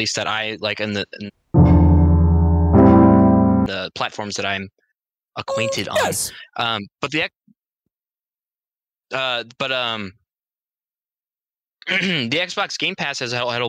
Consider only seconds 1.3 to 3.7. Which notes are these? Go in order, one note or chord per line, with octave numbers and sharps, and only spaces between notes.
E2 D3 F3
A2 G3 C4 E4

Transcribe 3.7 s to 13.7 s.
the platforms that I'm acquainted on. yes. Um, but the uh, but um, the Xbox Game Pass has had a whole